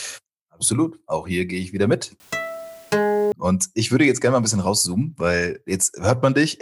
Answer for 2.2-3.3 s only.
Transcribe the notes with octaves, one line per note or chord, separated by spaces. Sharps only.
E5
G#3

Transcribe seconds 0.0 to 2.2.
Absolut. Auch hier gehe ich wieder mit.